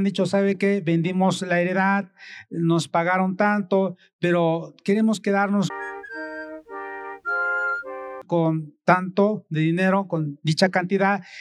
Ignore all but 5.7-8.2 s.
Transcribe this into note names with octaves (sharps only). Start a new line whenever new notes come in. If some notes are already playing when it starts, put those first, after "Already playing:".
Already playing: D4 G4 A#4
G#6
G#6
D#4 A#4 G6
D4 G4 A#4
F4 G#4 C5 F6
D4 G4 C5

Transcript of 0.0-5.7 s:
dicho, ¿sabe qué? Vendimos la heredad, nos pagaron tanto, pero queremos quedarnos